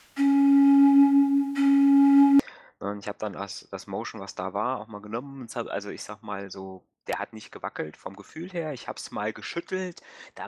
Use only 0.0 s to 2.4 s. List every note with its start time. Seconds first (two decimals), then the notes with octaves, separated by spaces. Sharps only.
0.17 C#4
1.56 C#4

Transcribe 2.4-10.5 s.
Und ich habe dann das, das Motion, was da war, auch mal genommen. und hab- Also ich sag mal so, der hat nicht gewackelt vom Gefühl her. Ich habe es mal geschüttelt. Da